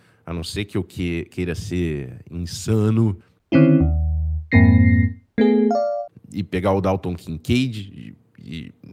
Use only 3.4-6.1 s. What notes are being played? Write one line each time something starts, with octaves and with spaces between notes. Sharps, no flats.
D3 D#3 C4 C#4 E4
D#2
F2 G#2 A#3 C4 A#6 C7
A3 B3 G#4
D5 F5